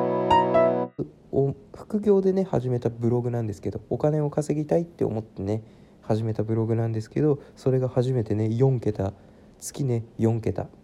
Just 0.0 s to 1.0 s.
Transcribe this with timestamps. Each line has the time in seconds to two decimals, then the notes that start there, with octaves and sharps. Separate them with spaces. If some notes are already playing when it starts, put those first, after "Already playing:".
Already playing: B2 F#3 B3 E4
0.31 A#5
0.54 E5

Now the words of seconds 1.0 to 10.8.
を副業でね始めたブログなんですけどお金を稼ぎたいって思ってね 始めたブログなんですけどそれが初めてね4桁 月ね4桁